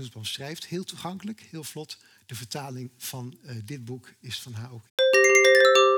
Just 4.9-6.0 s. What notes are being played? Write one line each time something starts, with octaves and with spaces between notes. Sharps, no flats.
C5
G4 A#6
C7
G4
C7
C5 A#6
A6
C5 E6
G4 D6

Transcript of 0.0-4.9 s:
Nussbaum schrijft heel toegankelijk, heel vlot. De vertaling van uh, dit boek is van haar ook